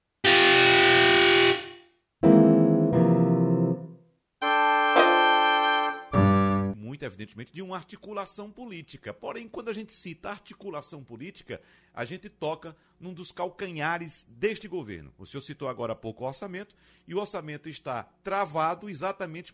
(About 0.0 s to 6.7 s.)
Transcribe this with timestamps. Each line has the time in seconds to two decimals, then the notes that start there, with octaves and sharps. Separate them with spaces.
0.25 F4 G4
2.23 D#3 E3 G#3 A#3 C4 E4
2.93 C3 E3 F3 A#3
4.42 D4 A4 G5 C6
4.96 F3 F4 D#5
6.12 G2 D6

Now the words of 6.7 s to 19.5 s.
muito, evidentemente, de uma articulação política. Porém, quando a gente cita articulação política, a gente toca num dos calcanhares deste governo. O senhor citou agora há pouco o orçamento, e o orçamento está travado exatamente